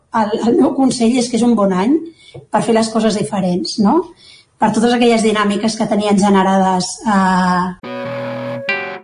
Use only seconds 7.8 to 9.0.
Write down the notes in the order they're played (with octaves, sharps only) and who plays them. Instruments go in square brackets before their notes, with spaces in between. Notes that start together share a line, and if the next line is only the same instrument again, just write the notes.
[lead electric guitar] B3 F#4 [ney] C#5
[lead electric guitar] B2 G#3
[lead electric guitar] G#3 F#4 [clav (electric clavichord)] G4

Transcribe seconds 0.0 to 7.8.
el, el meu consell és que és un bon any per fer les coses diferents, no? Per totes aquelles dinàmiques que tenien generades eh,